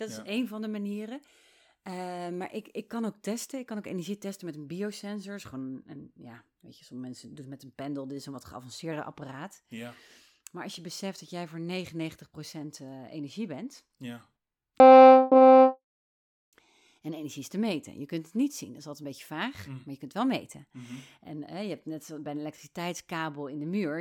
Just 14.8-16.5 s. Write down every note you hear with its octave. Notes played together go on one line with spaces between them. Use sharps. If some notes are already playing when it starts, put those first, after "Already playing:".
Already playing: C4
C4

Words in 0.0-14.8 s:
Dat is Ja. een van de manieren. Eh, maar ik, ik kan ook testen. Ik kan ook energie testen met een biosensor. Is gewoon een, ja, weet je, sommige mensen doen het met een pendel. Dit is een wat geavanceerder apparaat. ja, Maar als je beseft dat jij voor 99% eh, energie bent. ja.